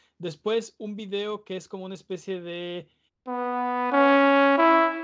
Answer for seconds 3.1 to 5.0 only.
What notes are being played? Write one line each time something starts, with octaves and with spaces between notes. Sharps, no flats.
B3
C#4
E4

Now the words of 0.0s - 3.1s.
Después un video que es como una especie de